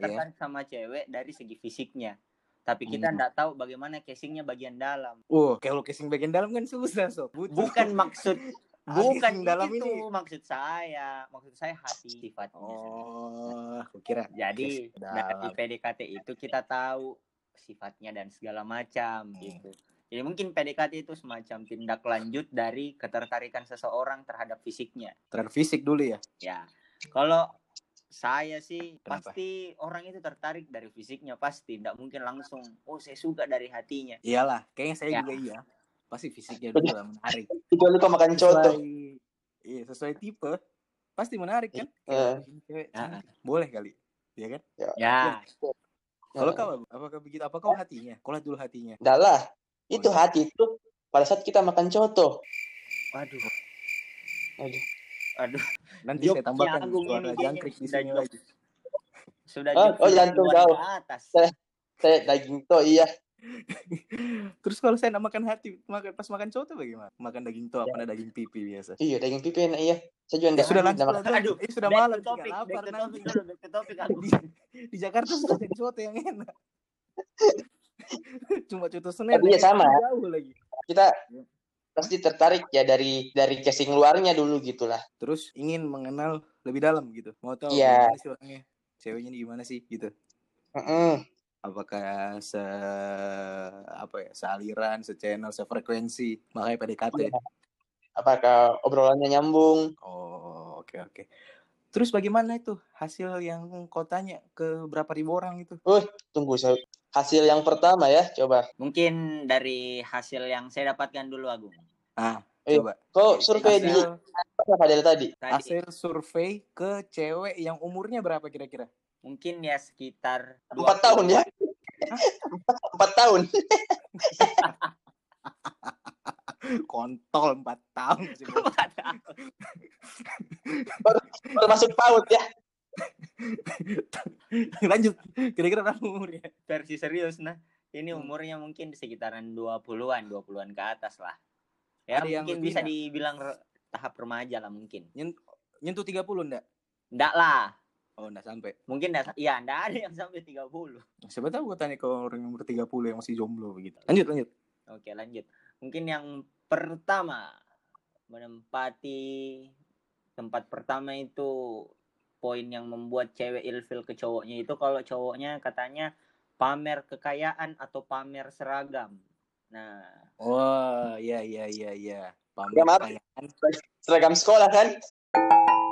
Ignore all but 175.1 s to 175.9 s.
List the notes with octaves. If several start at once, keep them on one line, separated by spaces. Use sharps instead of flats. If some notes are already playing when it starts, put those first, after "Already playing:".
E4 A4 C5 G5 A5
G#5 A#5
A5 B5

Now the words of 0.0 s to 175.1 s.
tertarik sama cewek dari segi fisiknya. Tapi kita Hmm. nggak tahu bagaimana casingnya bagian dalam. Oh, kalau casing bagian dalam kan susah, sob. Butuh. Bukan maksud bukan dalam itu ini. maksud saya. Maksud saya hati sifatnya. Oh, aku kira. Jadi dari. PDKT itu kita tahu sifatnya dan segala macam Hmm. gitu. Jadi mungkin PDKT itu semacam tindak lanjut dari ketertarikan seseorang terhadap fisiknya. Terhadap fisik dulu ya. Ya, kalau saya sih Kenapa? pasti orang itu tertarik dari fisiknya pasti, tidak mungkin langsung oh saya suka dari hatinya. Iyalah, kayaknya saya Ya. juga iya. Pasti fisiknya dulu lah menarik. kecuali kau makan coto Sesuai Iya, sesuai tipe. Pasti menarik kan? Eh. Cantik. Boleh kali. Iya kan? Ya, Kalau Nah, kau apakah begitu? Apa kau hatinya? Kau lihat dulu hatinya. Dah lah. Itu Oh, hati itu pada saat kita makan coto. waduh, Aduh. aduh, Nanti Jok, saya tambahkan suara jangkrik di sini lagi. sudah Oh, oh, jantung kau. ke atas. Saya daging to iya. Terus kalau saya nak makan hati, makan pas makan coto bagaimana? Makan daging to apa daging pipi biasa? Iya, daging pipi enak iya. Saya juga Ya, enggak sudah lanjut. enggak makan. lanjut. Aduh, Eh, sudah Back malam topik, lapar nanti. topik topik aku. Di, di Jakarta sudah ada coto yang enak. Cuma coto Senen. Tapi ya sama. Jauh lagi. Kita Ya. pasti tertarik ya dari dari casing luarnya dulu gitulah. Terus ingin mengenal lebih dalam gitu. Mau tahu Iya. gimana sih orangnya? Ceweknya ini gimana sih gitu. Mm-mm. Apakah se apa ya, sealiran, sechannel, sefrekuensi, makanya PDKT. Iya. Apakah obrolannya nyambung? Oh, oke oke. Terus bagaimana itu hasil yang kau tanya ke berapa ribu orang itu? Tunggu saya hasil yang pertama ya, coba. Mungkin dari hasil yang saya dapatkan dulu Agung. Ah, Eh, coba. Kok survei di Hasil, apa Fadel tadi? Tadi hasil survei ke cewek yang umurnya berapa kira-kira? Mungkin ya sekitar Empat tahun ya? Empat tahun. Kontol 4 tahun. sih, Bro. Baru masuk PAUD ya. Lanjut. Kira-kira berapa umurnya? versi serius nah. Ini Hmm. umurnya mungkin sekitaran 20-an, 20-an ke atas lah. Ya Ada mungkin bisa dibilang tahap remaja lah mungkin. Nyentuh 30 enggak? Enggak lah. Oh, enggak sampai. Mungkin enggak, ya enggak ada yang sampai 30. Siapa tahu gue tanya ke orang yang umur 30 yang masih jomblo begitu. Lanjut, lanjut. Oke, lanjut. Mungkin yang pertama menempati tempat pertama itu poin yang membuat cewek ilfil ke cowoknya itu kalau cowoknya katanya pamer kekayaan atau pamer seragam. Nah, Wah, iya iya iya iya. Pamer Ya, maaf. Seragam sekolah kan?